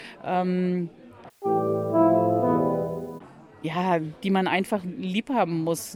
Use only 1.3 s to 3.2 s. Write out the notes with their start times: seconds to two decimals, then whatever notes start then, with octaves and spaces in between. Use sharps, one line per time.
1.43 A2 E3 G3 G4
1.92 A2 F3 E4
2.41 E2 B2 G3 B3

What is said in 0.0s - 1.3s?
ähm,